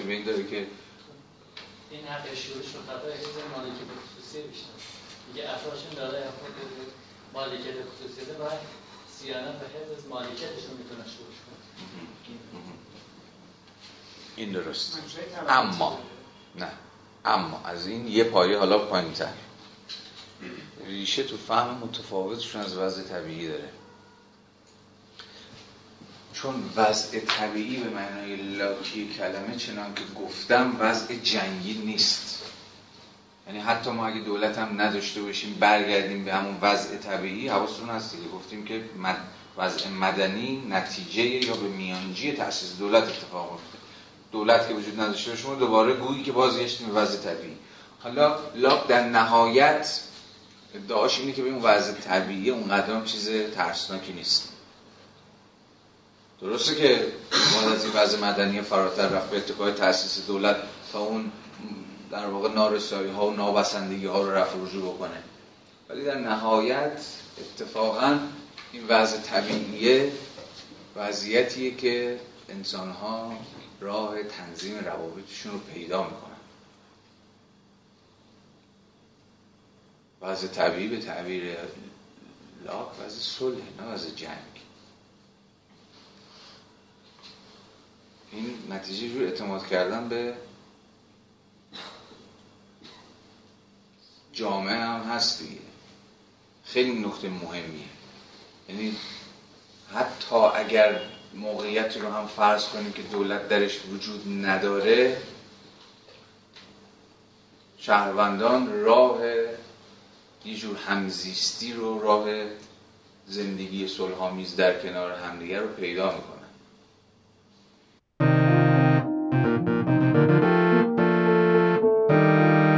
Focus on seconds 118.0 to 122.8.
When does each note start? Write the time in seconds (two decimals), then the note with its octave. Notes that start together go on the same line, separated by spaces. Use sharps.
118.20 C3 D#3 D4
118.47 F4
118.76 C4
119.04 D#4
119.32 C3 F4
119.44 A#2
119.59 F3
119.67 A#2
119.87 C3 D#4
120.01 C3
120.14 A#2 D3 A#4
120.28 D3 F3
120.42 F3 A3 G4
120.71 A#3
120.97 F3 A3 D4
121.26 A4
121.54 A4
121.82 A3
122.09 D#3 G3 D4
122.37 F4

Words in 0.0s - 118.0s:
به این داره که این حق شروع شد. خطا چیز مالکیت خصوصی بیشتر. افراشون داره خود مالکیت خصوصی باید سیانه به حفظ مالکیتشون می‌تونه شروع این درست. اما نه. اما از این یه پایه حالا پایین تر ریشه تو فهم متفاوتشون از وضع طبیعی داره. چون وضع طبیعی به معنای لاکی کلمه چنان که گفتم وضع جنگی نیست. یعنی حتی ما اگه دولت هم نداشته باشیم برگردیم به همون وضع طبیعی حواستون هست دیگه. گفتیم که وضع مدنی نتیجه یا به میانجی تأسیس دولت اتفاق افتاد دولت که وجود نداشته شما دوباره گویی که بازگشتیم به وضع طبیعی. حالا لاک در نهایت ادعاش اینه که به اون وضع طبیعی اونقدر هم چیز ترسناکی نیست. درسته که ما از این وضع مدنی فراتر رفت به اتفاق تاسیس دولت تا اون در واقع نارسایی ها و نابسندگی ها رو رفع رجوع بکنه. ولی در نهایت اتفاقا این وضع طبیعیه وضعیتیه که انسان ها راه تنظیم روابطشون رو پیدا می‌کنن. وضع طبیعی به تعبیر لاک وضع صلح نه وضع جنگ. این نتیجه رو اعتماد کردن به جامعه هم هست دیگه. خیلی نقطه مهمیه. یعنی حتی اگر موقعیت رو هم فرض کنیم که دولت درش وجود نداره. شهروندان راه یه جور همزیستی رو راه زندگی صلحآمیز در کنار همدیگر رو پیدا می‌کنن.